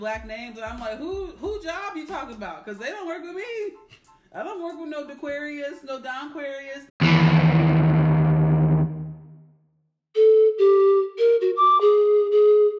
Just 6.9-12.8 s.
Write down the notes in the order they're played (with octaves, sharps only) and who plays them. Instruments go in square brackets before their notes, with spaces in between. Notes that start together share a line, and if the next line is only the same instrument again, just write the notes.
[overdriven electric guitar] D#2 E3
[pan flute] A4
G4
A#4
F#4
D6
G#4
G#4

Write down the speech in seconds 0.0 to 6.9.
black names, and I'm like, who who job you talking about? Because they don't work with me. I don't work with no Dequarius, no Donquarius,